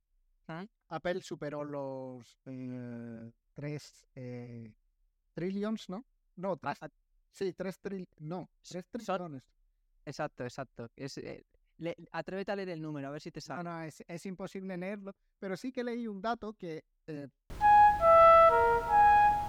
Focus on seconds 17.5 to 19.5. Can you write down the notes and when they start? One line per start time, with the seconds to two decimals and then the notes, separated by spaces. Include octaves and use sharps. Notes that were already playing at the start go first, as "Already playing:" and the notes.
17.62 G#5
18.02 E5
18.51 A#4
18.90 G#5